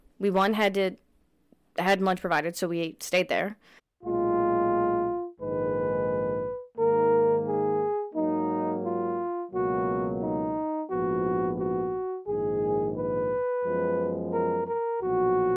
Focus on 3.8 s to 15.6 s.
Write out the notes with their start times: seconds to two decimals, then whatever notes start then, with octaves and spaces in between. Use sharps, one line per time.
4.03 B1 A#2 G#3 F4
5.40 A#1 G#2 D#3 G#3 B4
6.77 G#2 D#3 A#3 A#4
7.46 G#4
8.14 G#2 F#3 A#3 D#4
8.83 F4
9.51 C#2 B2 F#3 A#3 F#4
10.21 D#4
10.90 A#1 G#2 F3 B3 F#4
11.58 F#4
12.27 A#1 G#2 D#3 G#4
12.95 B4
13.63 F#2 F3 G#3 B3
14.32 A#4
14.66 A#4
15.01 B1 A#2 F3 F#4